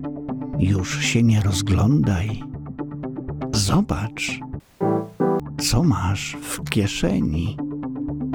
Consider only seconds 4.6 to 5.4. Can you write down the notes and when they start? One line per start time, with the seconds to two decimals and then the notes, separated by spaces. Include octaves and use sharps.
4.81 A2 E3 G3
5.20 E3 G3 B3 G4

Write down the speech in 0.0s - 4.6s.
Już się nie rozglądaj. Zobacz,